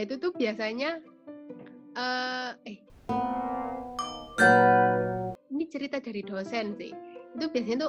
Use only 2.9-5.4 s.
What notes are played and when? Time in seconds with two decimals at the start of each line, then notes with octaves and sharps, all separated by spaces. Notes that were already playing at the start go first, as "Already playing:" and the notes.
3.09 A#2 B3 C4
3.99 D#2 D6
4.38 A#2 F#3 D#4 B4 F#5 F6 G6 A6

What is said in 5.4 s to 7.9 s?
ini cerita dari dosen sih. Itu biasanya